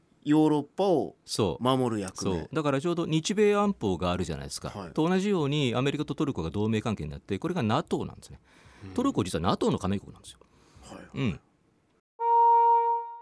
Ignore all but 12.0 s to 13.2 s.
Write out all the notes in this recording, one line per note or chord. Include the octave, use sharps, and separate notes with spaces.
A#4